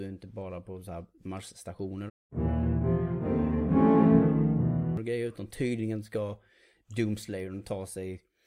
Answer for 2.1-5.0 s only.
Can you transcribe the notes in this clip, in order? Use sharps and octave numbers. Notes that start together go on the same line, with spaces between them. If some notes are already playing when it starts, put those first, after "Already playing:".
D#2 A#2 E3
C3 F3
D#2 D3 D#3 A3 C4
E3 F3 G3 A3 C4 C#4
C#2 D#3 F3
E2 B2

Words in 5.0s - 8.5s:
och grejer. Utan tydligen ska Doomslayern ta sig